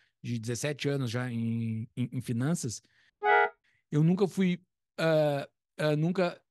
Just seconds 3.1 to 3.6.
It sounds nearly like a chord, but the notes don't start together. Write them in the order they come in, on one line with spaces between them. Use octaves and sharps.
G#4 F#5 E5 A#4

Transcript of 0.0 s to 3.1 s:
de 17 anos já em, em, em finanças,